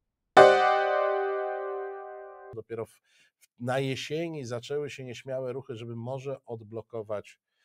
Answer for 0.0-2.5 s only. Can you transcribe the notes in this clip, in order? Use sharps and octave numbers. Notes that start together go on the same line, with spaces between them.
G4 C5 D5 D#5 F#5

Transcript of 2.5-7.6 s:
Dopiero w, na jesieni zaczęły się nieśmiałe ruchy, żeby może odblokować